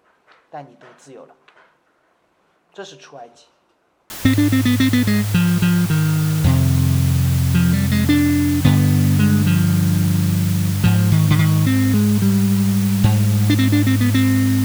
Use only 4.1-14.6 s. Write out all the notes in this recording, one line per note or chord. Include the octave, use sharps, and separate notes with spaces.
G#2 C4
D4
C4
B3
C4
B3
G#3
F3
F3
D#3
F2 C3
F3
G3
G#3
D4
G2 D3 B3
G#3
F3
G#2 F3
D#3
D3
D#3
C4
G#3
G3
G#2
D4
C4
D4
C4
B3
C4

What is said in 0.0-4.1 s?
但你得自由了。”这是出埃及，